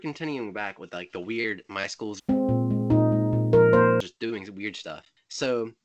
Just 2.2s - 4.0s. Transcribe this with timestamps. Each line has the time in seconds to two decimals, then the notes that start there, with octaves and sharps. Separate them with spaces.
2.29 G#3 C4
2.49 A#2
2.70 G#3
2.90 A#2 D#4
3.12 G#3
3.33 A#2
3.53 F3 A#4
3.73 A#3 C5